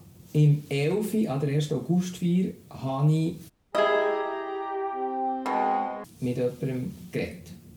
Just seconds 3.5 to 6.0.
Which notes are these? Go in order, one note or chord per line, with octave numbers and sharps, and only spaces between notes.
E4 G4 G#4 D#5 A#5
C4
B2 G#3